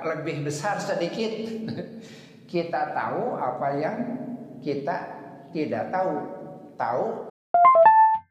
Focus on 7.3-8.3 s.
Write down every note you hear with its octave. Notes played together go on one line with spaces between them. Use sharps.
F5
C6
E5
A5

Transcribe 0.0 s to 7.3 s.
lebih besar sedikit. kita tahu apa yang kita tidak tahu. tahu